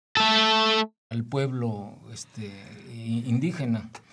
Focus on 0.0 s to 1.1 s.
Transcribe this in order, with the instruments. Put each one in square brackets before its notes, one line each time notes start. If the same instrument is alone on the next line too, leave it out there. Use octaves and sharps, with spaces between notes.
[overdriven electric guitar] A3 A4